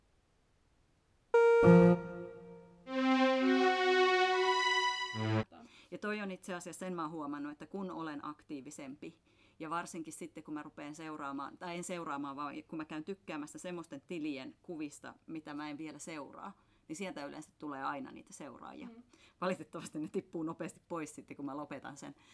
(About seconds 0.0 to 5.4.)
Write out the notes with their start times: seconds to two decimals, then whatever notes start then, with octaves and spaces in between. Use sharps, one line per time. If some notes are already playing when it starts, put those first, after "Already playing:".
1.34 A#4
1.63 F3
2.85 C4
3.39 F#4
3.72 F#4
4.29 B5
5.12 A2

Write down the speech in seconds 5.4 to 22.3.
kasvattaa. Ja toi on itse asiassa sen mä oon huomannut, että kun olen aktiivisempi, ja varsinkin sitten kun mä rupean seuraamaan, tai en seuraamaan, vaan kun mä käyn tykkäämässä semmoisten tilien kuvista, mitä mä en vielä seuraa, niin sieltä yleensä tulee aina niitä seuraajia. Mm. Valitettavasti ne tippuu nopeasti pois sitten, kun mä lopetan sen,